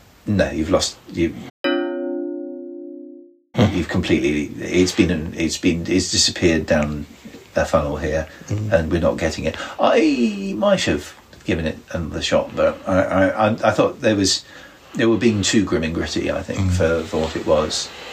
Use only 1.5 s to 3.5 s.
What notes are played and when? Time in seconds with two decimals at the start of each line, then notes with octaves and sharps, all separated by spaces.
1.64 C4 D4 F4 C#5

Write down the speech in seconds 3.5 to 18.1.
you've completely. It's been, it's been, it's disappeared down a funnel here, and we're not getting it. I might have given it another shot, but I, I, I, thought there was, they were being too grim and gritty. I think for, for what it was.